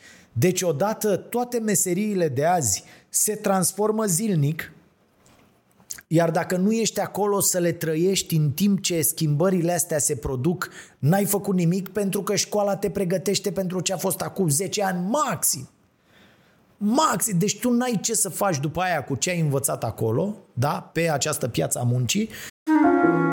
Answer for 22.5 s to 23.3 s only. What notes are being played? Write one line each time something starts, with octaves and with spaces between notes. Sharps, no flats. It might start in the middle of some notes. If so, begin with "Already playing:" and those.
D#4
D4
C#4 F4
E3